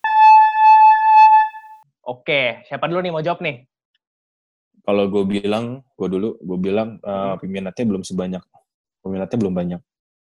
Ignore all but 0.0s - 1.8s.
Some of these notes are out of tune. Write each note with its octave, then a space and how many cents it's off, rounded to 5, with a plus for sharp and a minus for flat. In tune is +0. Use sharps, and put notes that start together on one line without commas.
A5 -20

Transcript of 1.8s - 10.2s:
Oke, siapa dulu nih mau jawab nih? Kalau gue bilang, gue dulu, gue bilang uh, peminatnya belum sebanyak, peminatnya belum banyak.